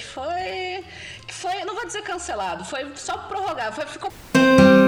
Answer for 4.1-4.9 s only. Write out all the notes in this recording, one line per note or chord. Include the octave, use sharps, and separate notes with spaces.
C4 C5
G3